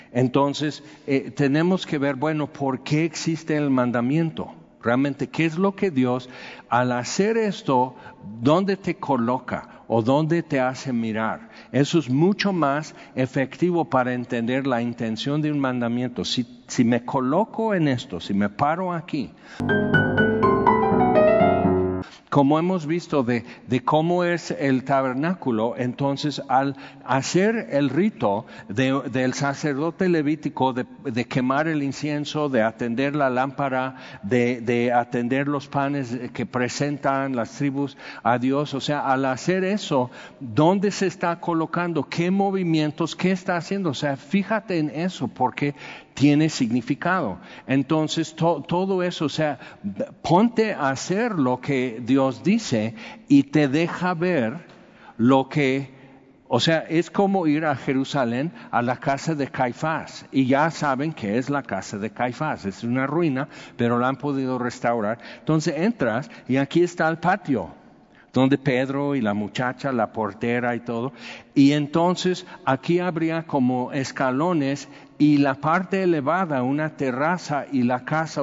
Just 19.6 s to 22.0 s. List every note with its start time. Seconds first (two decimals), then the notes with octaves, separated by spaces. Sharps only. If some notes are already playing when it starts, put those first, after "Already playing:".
Already playing: G1
19.69 G#3 G6
19.93 G#1 F#6
20.17 A3 F#6
20.43 C2 C6
20.67 A3 B5
20.82 G5
20.91 B1
21.00 F#5
21.15 A3 D#5
21.27 E5
21.40 F#2 F5
21.64 F#2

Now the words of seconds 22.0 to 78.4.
como hemos visto de, de, cómo es el tabernáculo, entonces al hacer el rito de, del sacerdote levítico de, de, quemar el incienso, de atender la lámpara, de, atender los panes que presentan las tribus a Dios, o sea, al hacer eso, ¿dónde se está colocando? ¿Qué movimientos? ¿Qué está haciendo? O sea, fíjate en eso, porque tiene significado. Entonces, todo eso, o sea, ponte a hacer lo que Dios dice y te deja ver lo que, o sea, es como ir a Jerusalén a la casa de Caifás. Y ya saben que es la casa de Caifás. Es una ruina, pero la han podido restaurar. Entonces entras y aquí está el patio donde Pedro y la muchacha, la portera y todo. Y entonces aquí habría como escalones y la parte elevada, una terraza y la casa,